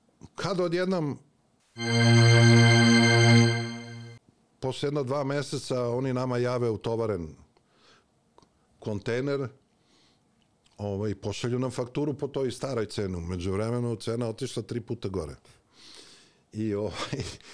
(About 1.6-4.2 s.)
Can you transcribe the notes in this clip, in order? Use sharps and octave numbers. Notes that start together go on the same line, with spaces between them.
A#2 G6 C7